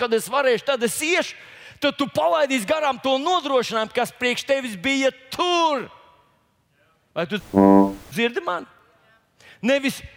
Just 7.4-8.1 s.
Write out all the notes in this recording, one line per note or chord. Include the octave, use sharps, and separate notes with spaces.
G2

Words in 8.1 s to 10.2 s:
dzirdi mani? Nevis